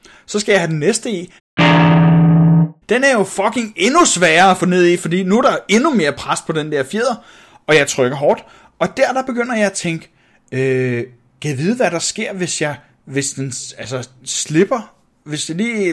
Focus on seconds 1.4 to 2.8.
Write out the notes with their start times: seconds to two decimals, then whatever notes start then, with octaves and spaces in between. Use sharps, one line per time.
1.59 D3 E3 D4 G#4 D5 A#5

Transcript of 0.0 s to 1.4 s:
Så skal jeg have den næste i.